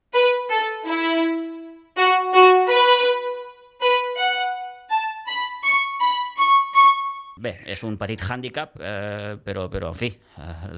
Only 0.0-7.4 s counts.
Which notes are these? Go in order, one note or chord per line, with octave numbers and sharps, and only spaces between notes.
B4
A4
E4
F#4
F#4
B4
B4
F#5
A5
B5
C#6
B5
C#6
C#6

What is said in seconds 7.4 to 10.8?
Bé, és un petit hàndicap, eh, però, però, en fi, eh,